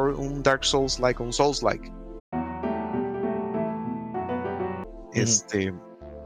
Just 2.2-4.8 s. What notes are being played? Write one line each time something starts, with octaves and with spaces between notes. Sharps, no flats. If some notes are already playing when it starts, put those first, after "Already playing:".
E2 F#3 F#4
G3 A3 G4
B2 G3 G4
G4
F#3 A3 F#4
E3 A3 E4
B2
F#2 F#3 F#4
B3 B4
G3 G4
F#3 F#4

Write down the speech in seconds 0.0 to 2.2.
un Dark Souls like, un Souls like.